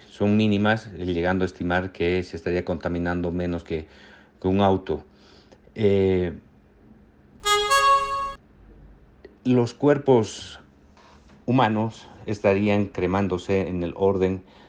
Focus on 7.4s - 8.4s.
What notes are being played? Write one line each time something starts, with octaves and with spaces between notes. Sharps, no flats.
G#4
C#5